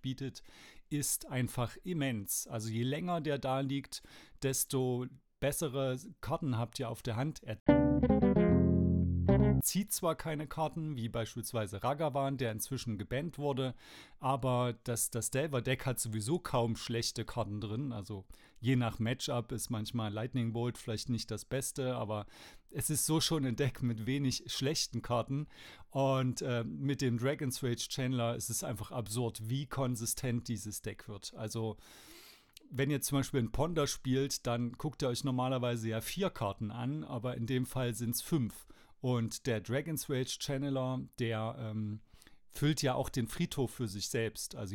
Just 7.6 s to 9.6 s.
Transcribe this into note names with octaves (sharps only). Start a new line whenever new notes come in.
D2 C3 B3 D4
B3
G#3 C4
G3 B3
F3 G#3
F2 C3
C2 C3 G3
G#3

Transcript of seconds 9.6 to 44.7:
zieht zwar keine Karten, wie beispielsweise Ragavan, der inzwischen gebannt wurde, aber das, das Delver-Deck hat sowieso kaum schlechte Karten drin. Also je nach Matchup ist manchmal Lightning Bolt vielleicht nicht das Beste, aber es ist so schon ein Deck mit wenig schlechten Karten. Und äh, mit dem Dragon's Rage Chandler ist es einfach absurd, wie konsistent dieses Deck wird. Also wenn ihr zum Beispiel ein Ponder spielt, dann guckt ihr euch normalerweise ja vier Karten an, aber in dem Fall sind es fünf. Und der Dragon's Rage Channeler, der ähm, füllt ja auch den Friedhof für sich selbst. Also